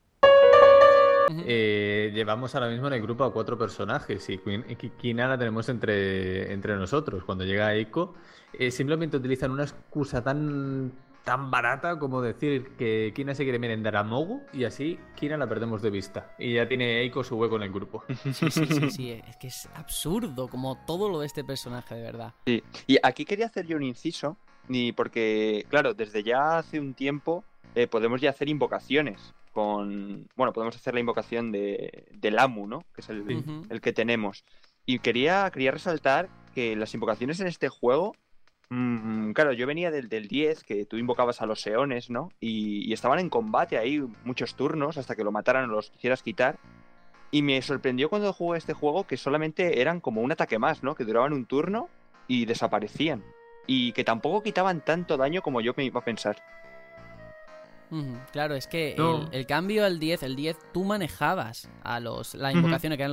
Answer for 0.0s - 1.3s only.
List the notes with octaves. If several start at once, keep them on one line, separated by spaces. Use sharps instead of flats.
C#5
B4
D5
C#5
D5